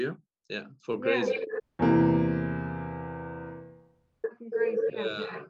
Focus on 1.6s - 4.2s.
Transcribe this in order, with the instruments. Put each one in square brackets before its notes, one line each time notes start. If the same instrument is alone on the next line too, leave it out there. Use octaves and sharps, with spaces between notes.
[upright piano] E2 C3 A#3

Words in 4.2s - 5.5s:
Yeah, yeah.